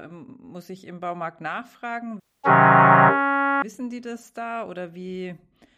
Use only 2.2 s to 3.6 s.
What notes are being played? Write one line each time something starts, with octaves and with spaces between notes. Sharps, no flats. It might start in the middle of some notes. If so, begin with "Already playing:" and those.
C3 D#3 F#3 C#4